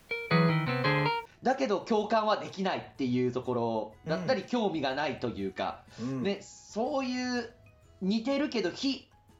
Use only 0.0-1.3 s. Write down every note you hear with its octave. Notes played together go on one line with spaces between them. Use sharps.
A#4
E3 F#3 G#4 B4
D#3 E3
C3 B3 C4
D2 D3 G#4 C5
A#4